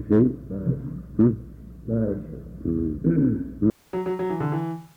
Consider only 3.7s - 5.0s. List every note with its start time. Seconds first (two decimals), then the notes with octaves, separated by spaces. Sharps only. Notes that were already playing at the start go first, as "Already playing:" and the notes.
3.93 F#3
4.06 F#3
4.19 F#3
4.30 E3
4.40 D3
4.52 E3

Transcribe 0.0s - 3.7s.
شيء ما ما يشاء